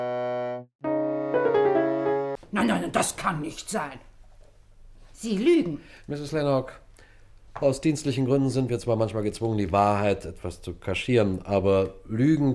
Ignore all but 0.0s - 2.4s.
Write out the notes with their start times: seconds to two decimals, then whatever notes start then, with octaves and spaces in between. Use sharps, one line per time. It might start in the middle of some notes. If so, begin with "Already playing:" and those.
Already playing: B2
0.84 C#3 D#4
1.34 B4
1.45 A#4
1.54 G#4
1.65 G4
1.75 E4
2.06 G#4